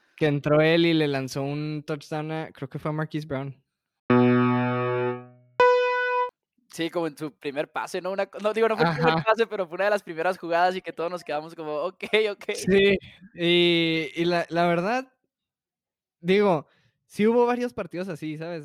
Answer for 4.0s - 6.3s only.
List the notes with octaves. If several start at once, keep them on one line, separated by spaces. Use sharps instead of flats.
B2
B4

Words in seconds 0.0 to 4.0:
que entró él y le lanzó un touchdown a, creo que fue a Marquise Brown.